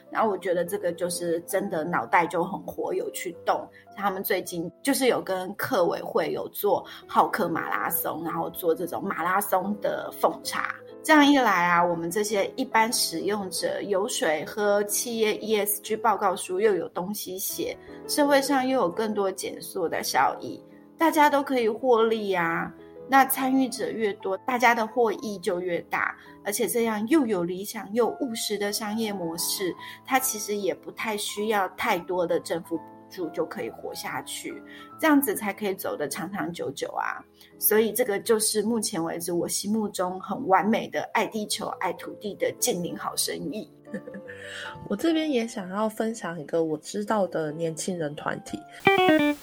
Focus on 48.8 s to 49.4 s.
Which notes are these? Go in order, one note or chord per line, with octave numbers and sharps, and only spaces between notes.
G4
F#4
D#4
D4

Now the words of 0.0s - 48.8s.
然后我觉得这个就是真的脑袋就很活，有去动。他们最近就是有跟客委会有做好客马拉松，然后做这种马拉松的奉茶。这样一来啊，我们这些一般使用者有水喝，企业 ESG 报告书又有东西写，社会上又有更多减速的效益，大家都可以获利啊。那参与者越多，大家的获益就越大，而且这样又有理想又务实的商业模式，它其实也不太需要太多的政府住就可以活下去，这样子才可以走得长长久久啊！所以这个就是目前为止我心目中很完美的爱地球、爱土地的近邻好生意。我这边也想要分享一个我知道的年轻人团体，